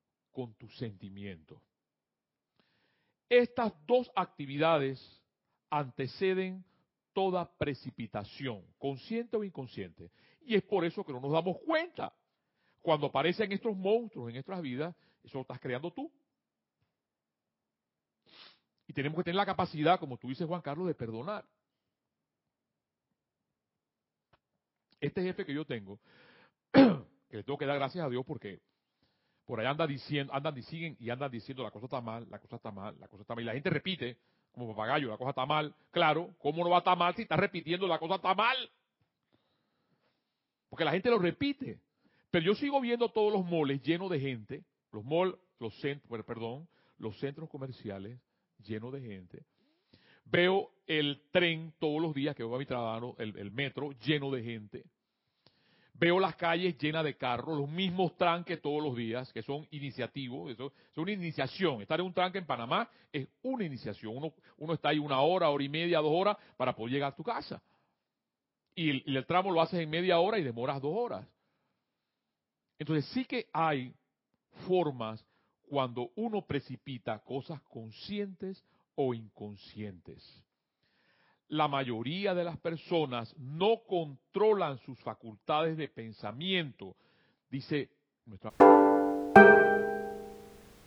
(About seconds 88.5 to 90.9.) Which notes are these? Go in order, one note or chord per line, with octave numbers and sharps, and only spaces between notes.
D4 G4 A4 B4 F5 A5
G#3 G4 A#4 E5 G5